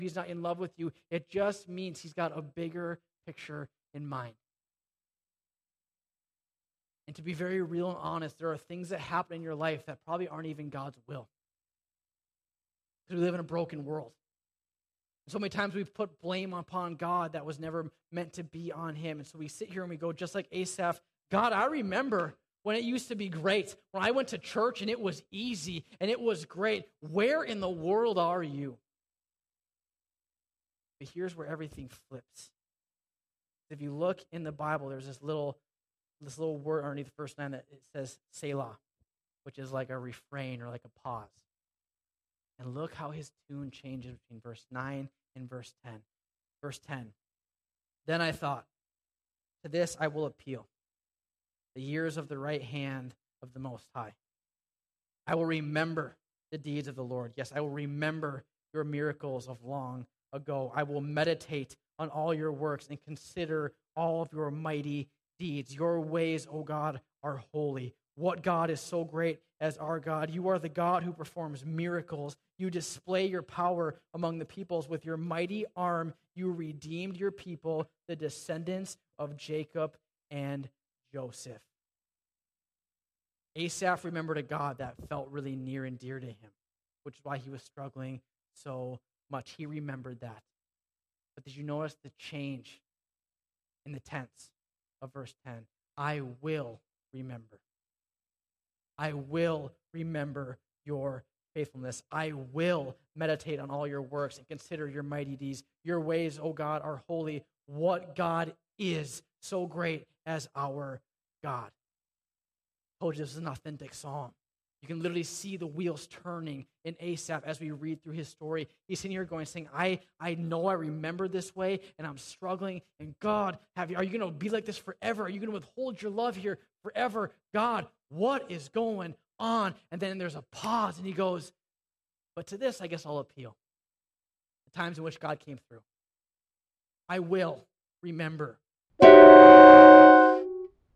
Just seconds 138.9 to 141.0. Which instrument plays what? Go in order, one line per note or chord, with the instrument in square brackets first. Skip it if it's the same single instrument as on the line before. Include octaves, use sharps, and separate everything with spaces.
[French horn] D#4 [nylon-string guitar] F#4 G4 E5 [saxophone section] C5 F#5 [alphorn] C#5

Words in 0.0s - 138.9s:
He's not in love with you. It just means He's got a bigger picture in mind. And to be very real and honest, there are things that happen in your life that probably aren't even God's will. Because we live in a broken world. So many times we put blame upon God that was never meant to be on Him. And so we sit here and we go, just like Asaph, God, I remember when it used to be great, when I went to church and it was easy and it was great. Where in the world are you? But here's where everything flips. If you look in the Bible, there's this little this little word underneath the first nine that it says Selah, which is like a refrain or like a pause. And look how his tune changes between verse 9 and verse 10. Verse 10 Then I thought, to this I will appeal, the years of the right hand of the Most High. I will remember the deeds of the Lord. Yes, I will remember your miracles of long ago. I will meditate on all your works and consider all of your mighty deeds. Your ways, O God, are holy. What God is so great as our God? You are the God who performs miracles. You display your power among the peoples. With your mighty arm, you redeemed your people, the descendants of Jacob and Joseph. Asaph remembered a God that felt really near and dear to him, which is why he was struggling so much. He remembered that. But did you notice the change in the tense? Of verse 10 I will remember. I will remember your faithfulness. I will meditate on all your works and consider your mighty deeds. Your ways, O God, are holy. What God is so great as our God. Oh, this is an authentic psalm. You can literally see the wheels turning in Asaph as we read through his story. He's sitting here going, saying, I, I know I remember this way and I'm struggling. And God, have you, are you going to be like this forever? Are you going to withhold your love here forever? God, what is going on? And then there's a pause and he goes, But to this, I guess I'll appeal. The times in which God came through. I will remember